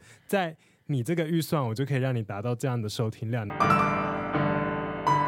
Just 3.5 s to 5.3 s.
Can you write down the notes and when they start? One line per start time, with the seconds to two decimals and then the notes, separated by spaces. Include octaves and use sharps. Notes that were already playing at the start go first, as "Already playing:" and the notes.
Already playing: A1 G2 D3
3.60 A1 G2 D3 D6
3.70 E6
3.79 D6
4.33 A1 G2 D3
5.07 D3 B5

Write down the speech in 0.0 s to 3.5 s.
在。你这个预算，我就可以让你达到这样的收听量。